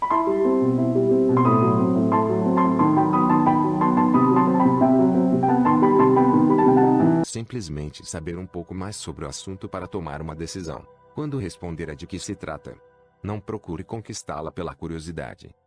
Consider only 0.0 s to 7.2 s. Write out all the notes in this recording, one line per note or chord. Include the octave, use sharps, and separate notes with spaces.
B5
E4 A5 C6
G3
C4
B2
E4
G3
C4
B2
C6
A2 B5 D#6
F#3
C4
A2
A2 A5 C6
F#3
C4
A5 C6
A2
D#3 A5 C6
F#3 G5 B5
B3 B5 D#6
D#3 A5 C6
A5
D#3 G5 B5
F#3
B3 A5 C6
D#3 A5 C6
C3 B5 D#6
F#3
A5 C6
C4
A5
G5 B5
C3
C3 E5 G5
F#3
C4
C3
G5
B3 F#5 A5
D#3 A5 C6
G3 G5 B5
C3 A5 C6
B3 G5 B5
D#3
G3 B5
A5
C3 G5
F#5 A5
D#4
E3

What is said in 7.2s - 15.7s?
simplesmente saber um pouco mais sobre o assunto para tomar uma decisão. Quando responder a de que se trata, não procure conquistá-la pela curiosidade.